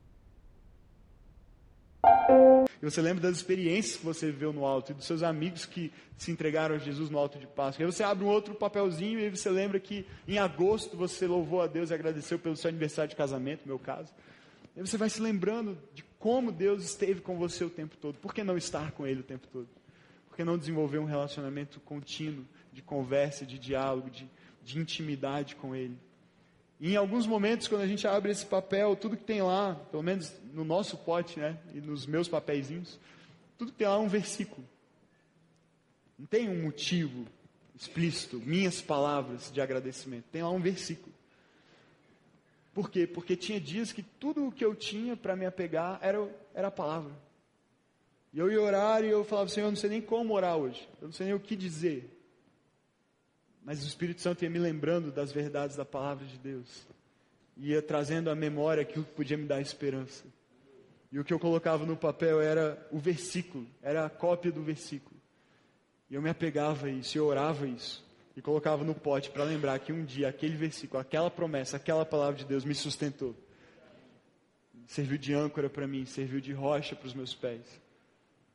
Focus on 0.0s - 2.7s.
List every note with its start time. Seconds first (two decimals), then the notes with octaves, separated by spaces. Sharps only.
2.04 F5 G5
2.29 C4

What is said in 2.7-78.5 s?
E você lembra das experiências que você viveu no alto e dos seus amigos que se entregaram a Jesus no alto de Páscoa. E aí você abre um outro papelzinho e aí você lembra que em agosto você louvou a Deus e agradeceu pelo seu aniversário de casamento, no meu caso. E aí você vai se lembrando de como Deus esteve com você o tempo todo. Por que não estar com Ele o tempo todo? Por que não desenvolver um relacionamento contínuo de conversa, de diálogo, de, de intimidade com Ele? E em alguns momentos, quando a gente abre esse papel, tudo que tem lá, pelo menos no nosso pote, né, e nos meus papeizinhos, tudo que tem lá é um versículo. Não tem um motivo explícito, minhas palavras de agradecimento. Tem lá um versículo. Por quê? Porque tinha dias que tudo o que eu tinha para me apegar era, era a palavra. E eu ia orar e eu falava, Senhor, eu não sei nem como orar hoje. Eu não sei nem o que dizer. Mas o Espírito Santo ia me lembrando das verdades da palavra de Deus. Ia trazendo à memória aquilo que podia me dar esperança. E o que eu colocava no papel era o versículo, era a cópia do versículo. E eu me apegava a isso, eu orava isso. E colocava no pote para lembrar que um dia aquele versículo, aquela promessa, aquela palavra de Deus me sustentou. Serviu de âncora para mim, serviu de rocha para os meus pés.